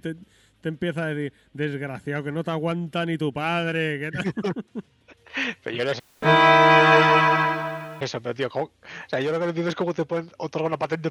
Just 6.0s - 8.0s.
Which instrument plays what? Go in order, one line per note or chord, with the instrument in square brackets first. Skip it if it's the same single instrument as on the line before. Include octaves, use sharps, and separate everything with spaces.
[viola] D#3 E4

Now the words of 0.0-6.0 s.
te, te empieza a decir, desgraciado, que no te aguanta ni tu padre. Que tal". Pero yo no es